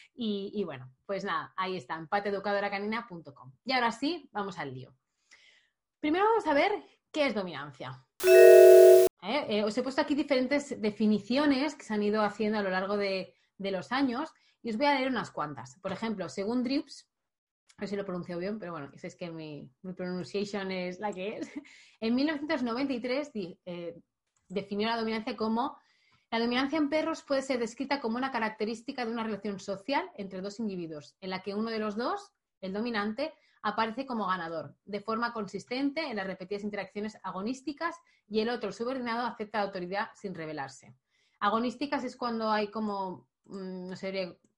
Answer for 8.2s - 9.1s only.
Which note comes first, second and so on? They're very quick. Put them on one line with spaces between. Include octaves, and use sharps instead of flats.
F#4 E5 G#4 A#4 D#5